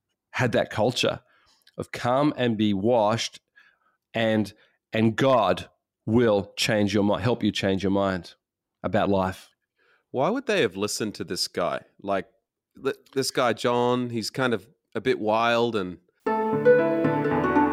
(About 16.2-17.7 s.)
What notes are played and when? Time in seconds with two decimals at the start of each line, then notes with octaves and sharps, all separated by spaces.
16.26 A3 A4
16.53 D3
16.65 B4
16.79 E4
17.04 D3 A4
17.24 A4
17.31 E2
17.44 F#4
17.55 D4